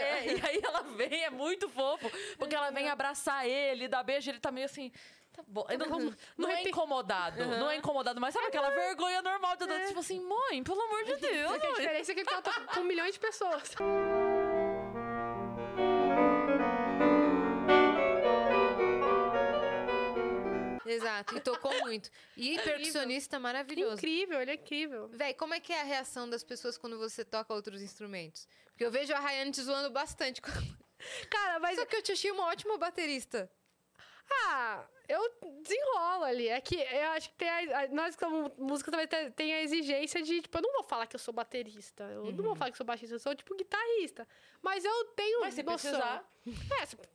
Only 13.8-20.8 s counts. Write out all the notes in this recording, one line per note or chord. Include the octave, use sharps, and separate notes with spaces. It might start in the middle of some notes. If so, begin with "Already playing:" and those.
Already playing: G3 E4 G4
A#2
A#3
A#2
G3
A#2
A#3
A#2
G3
A#2
A#3 D4 F#4
F#2
C#4
D3 B3 D4
F#2
C#4
A#3 B3
F#2
D3 B3 D4
F#2
A#3
B2
D4 F#4
G3
C#5 E5
B2
C#5
A#3 B4 D5
B2 C#5
G4 B4
G3
F#4 A#4
B2
C#5
A#3 G4 B4
B2
A#4 C#5
G3
D5
A#4 C#5
B2
A#3 G4 B4
B2
F#4 A#4
G3
E4 G4
B2